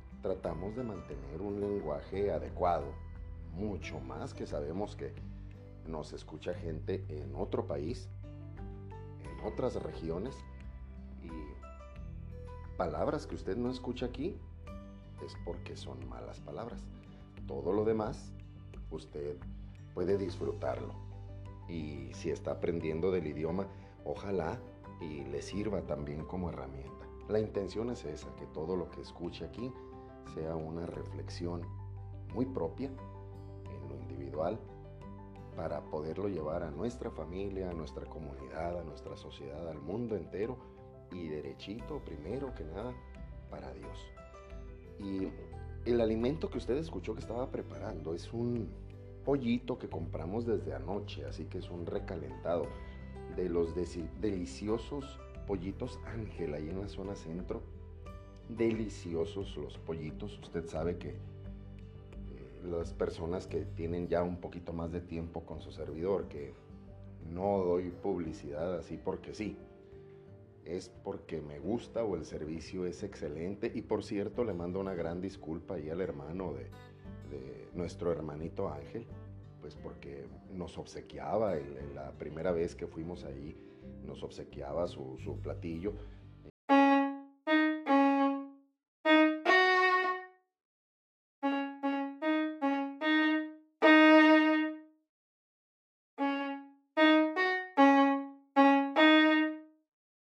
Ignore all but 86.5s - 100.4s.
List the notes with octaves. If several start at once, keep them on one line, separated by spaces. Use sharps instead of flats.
C#4
D#4
C#4
D#4
F#4
C#4
C#4
D#4
C#4
D#4
D#4
C#4
D#4
F#4
C#4
C#4
D#4